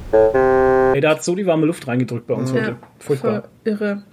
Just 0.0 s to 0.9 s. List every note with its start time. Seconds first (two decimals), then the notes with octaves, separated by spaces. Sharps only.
0.12 A2
0.34 C3